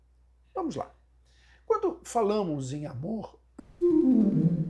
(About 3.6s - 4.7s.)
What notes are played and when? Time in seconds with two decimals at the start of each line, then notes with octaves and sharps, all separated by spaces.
3.81 F4
3.92 D#4
4.02 C4
4.12 A3
4.22 G3
4.33 D#3
4.43 F3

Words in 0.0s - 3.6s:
Vamos lá. Quando falamos em amor,